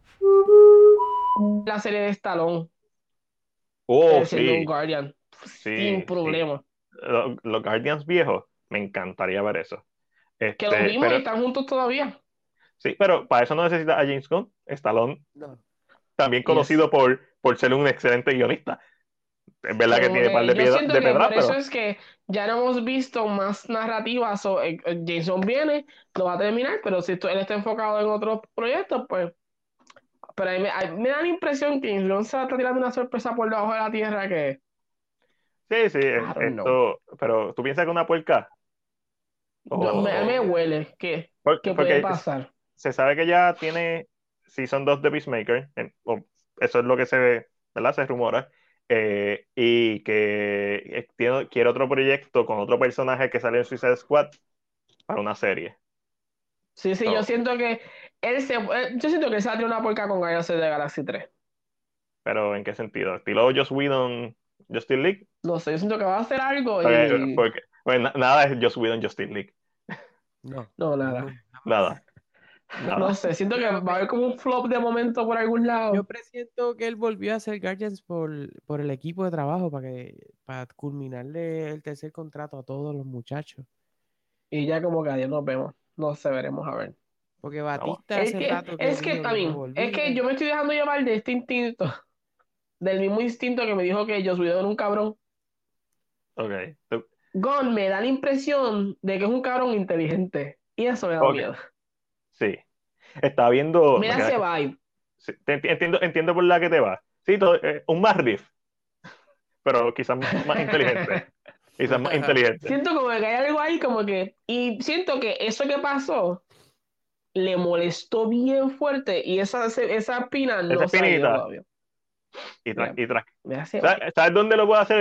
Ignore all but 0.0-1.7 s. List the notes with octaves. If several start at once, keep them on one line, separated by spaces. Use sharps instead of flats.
G4
G#4
B5
G#3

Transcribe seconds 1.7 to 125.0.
la serie de Stallone Oh, eh, sí. un Guardian. Sí, sin problema. Los, los Guardians viejos, me encantaría ver eso. Que Este, los vimos pero- y están juntos todavía. Sí, pero para eso no necesita a James Gunn. Stallone, No. también Yes. conocido por, por ser un excelente guionista. Es verdad que Como tiene un par de, piedra- de que pedras, por eso es que ya no hemos visto más narrativas. o, eh, eh, Jason viene, lo va a terminar, pero si él está enfocado en otros proyectos, pues. Pero a mí me, a mí me da la impresión que James se va a estar tirando una sorpresa por debajo de la tierra que. sí, sí, esto, pero tú piensas que una puerca. me, me huele que, Por- que Oh. porque puede pasar. Se sabe que ya tiene Season 2 de Peacemaker, en- o eso es lo que se ve, ¿verdad? Se rumora. eh, y que eh, tiene- quiere otro proyecto con otro personaje que sale en Suicide Squad para una serie. Sí, sí, yo siento que él se, él- yo siento que él se va a tirar una porca con Guardians the Galaxy 3. Pero ¿en qué sentido? ¿Estilo Joss Whedon, Justice League? No sé, yo siento que va a hacer algo Porque, y. porque- bueno, na- nada es Joss Whedon, Justice League. No. No, nada. No. Nada. No sé, siento que va a haber como un flop de momento por algún lado. Yo presiento que él volvió a hacer Guardians por, por el equipo de trabajo para que para culminarle el tercer contrato a todos los muchachos. Y ya como que adiós nos vemos. No sé, veremos a ver. Porque Batista Es hace que, rato que es que, volvía. es que yo me estoy dejando llevar de este instinto, del mismo instinto que me dijo que Joss Whedon era un cabrón. Ok. Gon me da la impresión de que es un cabrón inteligente. Y eso me da miedo. Sí. Estaba viendo. Me ese vibe. sí, entiendo, entiendo por la que te va. Sí, todo- eh, un más riff. Pero quizás más inteligente. Quizás más inteligente. Siento como que hay algo ahí como que... Y siento que eso que pasó le molestó bien fuerte y esa, esa espina no Esa salió. Y tra- y tra-. ¿Sabes sabes dónde lo puedo hacer?